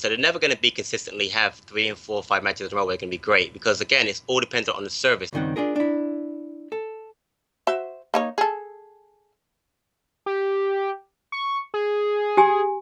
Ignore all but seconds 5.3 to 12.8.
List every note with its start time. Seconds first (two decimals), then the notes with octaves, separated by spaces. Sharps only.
5.33 C#2 G2 D#3 C4 F#5
5.56 D4 F4 G#4 A#4
5.76 D4 E4
6.72 A4
7.67 F#4 C5 E5
8.14 A#3 D#4 C#5
8.38 G#4 A4
10.26 G4
11.32 C#6
11.74 G#4
12.37 G4 G#5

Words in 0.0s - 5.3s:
So they're never going to be consistently have three and four, five matches in a row where they're going to be great because again, it's all dependent on the service.